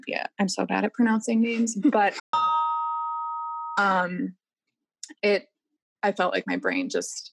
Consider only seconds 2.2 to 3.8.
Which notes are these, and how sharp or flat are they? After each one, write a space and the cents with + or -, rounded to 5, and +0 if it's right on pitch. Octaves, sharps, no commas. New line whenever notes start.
A#5 +0 D#6 +25